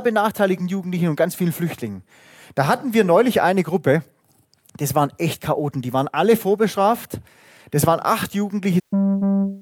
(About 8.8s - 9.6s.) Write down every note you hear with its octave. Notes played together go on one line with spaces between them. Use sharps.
G3
G3